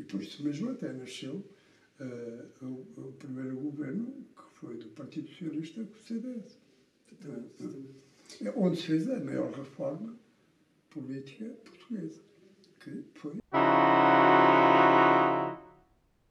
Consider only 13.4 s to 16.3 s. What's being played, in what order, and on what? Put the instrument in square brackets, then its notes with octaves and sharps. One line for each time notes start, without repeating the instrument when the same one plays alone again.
[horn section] C#3 F3 D#4 E4 F#4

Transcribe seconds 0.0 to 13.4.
por isso mesmo até nasceu uh, o, o, primeiro governo, que foi do Partido Socialista com o CDS. É onde se fez a maior reforma política portuguesa, que foi